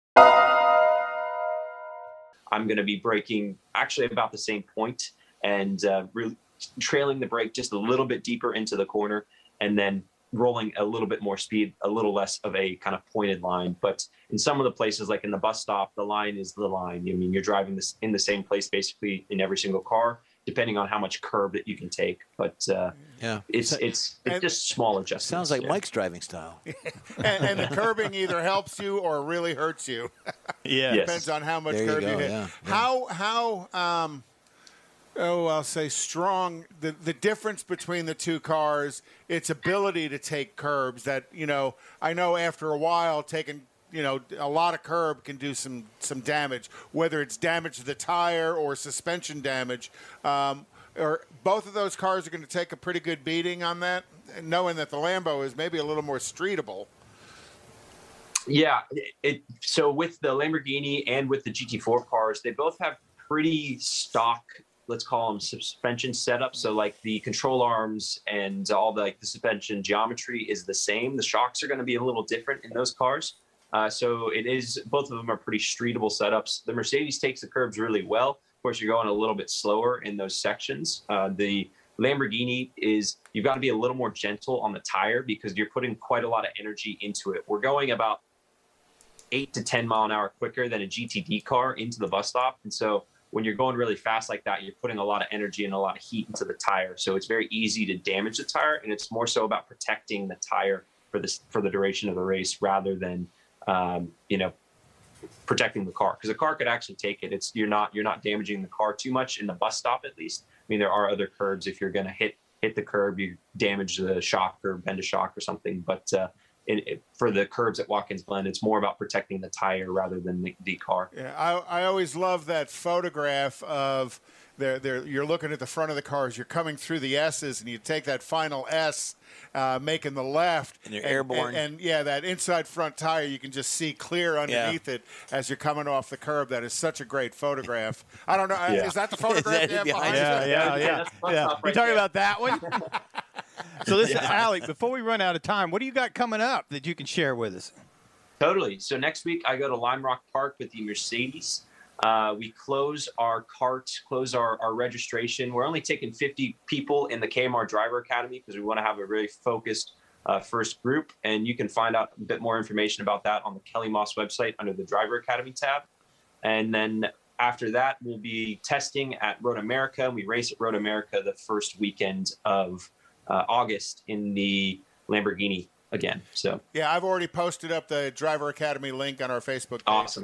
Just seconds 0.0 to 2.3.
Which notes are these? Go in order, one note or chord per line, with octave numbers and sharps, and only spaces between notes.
B4 D#5 F5 A#5 D#6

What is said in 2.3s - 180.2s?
i'm going to be braking actually about the same point and uh, really trailing the brake just a little bit deeper into the corner and then rolling a little bit more speed a little less of a kind of pointed line but in some of the places like in the bus stop the line is the line i mean you're driving this in the same place basically in every single car depending on how much curb that you can take. But uh, Yeah, it's it's it's And- just small adjustments. sounds like yeah. Mike's driving style. and, and the curbing either helps you or really hurts you. Yeah. Yes. Depends on how much There you curb go, hit. yeah, yeah. How how um oh I'll say strong the the difference between the two cars, its ability to take curbs that, you know, I know after a while taking you know a lot of curb can do some some damage, whether it's damage to the tire or suspension damage. Um, or both of those cars are going to take a pretty good beating on that, knowing that the Lambo is maybe a little more streetable. Yeah, it, so with the Lamborghini and with the GT4 cars, they both have pretty stock, let's call them suspension setups. So like the control arms and all the like the suspension geometry is the same. The shocks are going to be a little different in those cars. Uh, so it is both of them are pretty streetable setups. The Mercedes takes the curbs really well. Of course, you're going a little bit slower in those sections. Uh, the Lamborghini is you've got to be a little more gentle on the tire because you're putting quite a lot of energy into it. We're going about eight to 10 mile an hour quicker than a GTD car into the bus stop. And so when you're going really fast like that, you're putting a lot of energy and a lot of heat into the tire. So it's very easy to damage the tire. And it's more so about protecting the tire for this, for the duration of the race rather than, um, you know, protecting the car because the car could actually take it. It's, you're not, you're not damaging the car too much in the bus stop, at least. I mean, there are other curbs. If you're going to hit, hit the curb, you damage the shock or bend a shock or something. But, uh, it, for the curbs at Watkins Glen, it's more about protecting the tire rather than the, the car. Yeah, I, I always love that photograph of there. There, you're looking at the front of the cars. You're coming through the S's, and you take that final S, uh, making the left, and you're airborne. And, and, yeah, that inside front tire, you can just see clear underneath Yeah. it as you're coming off the curb. That is such a great photograph. I don't know. uh, Yeah. Is that the photograph? That you behind behind you? you? Yeah, yeah, Yeah, yeah. that's yeah. stop You right talking there. about that one? so this is Alec, before we run out of time, what do you got coming up that you can share with us? Totally. So next week I go to Lime Rock Park with the Mercedes. Uh, we close our cart, close our, our registration. We're only taking 50 people in the KMR Driver Academy because we want to have a really focused uh, first group. And you can find out a bit more information about that on the Kelly Moss website under the Driver Academy tab. And then after that, we'll be testing at Road America. We race at Road America the first weekend of uh, August in the Lamborghini again. So Yeah, I've already posted up the Driver Academy link on our Facebook page awesome.